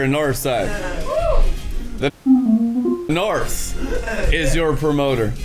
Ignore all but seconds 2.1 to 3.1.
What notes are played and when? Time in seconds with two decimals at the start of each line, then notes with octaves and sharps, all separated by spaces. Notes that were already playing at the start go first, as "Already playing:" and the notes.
2.26 C4
2.35 B3
2.46 A3
2.55 A#3
2.75 B3
2.85 F4